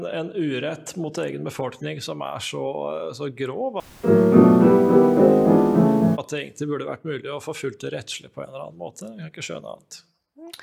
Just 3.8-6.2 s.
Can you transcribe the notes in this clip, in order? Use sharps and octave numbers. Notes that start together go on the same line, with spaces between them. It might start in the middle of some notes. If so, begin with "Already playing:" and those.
A2 F#3 A#3
B2 F#3 A3 D4 F4
G3 B3 E4 G4
D#3 G3 B3 E4 G4
D#3 G#3 C4 D#4 F#4
E3 G#3 B3 D4 F4
C#3 E3 A3
A2 E3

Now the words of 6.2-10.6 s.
at det egentlig burde vært mulig å få fulgt det rettslig på en eller annen måte. Jeg kan ikke skjønne annet.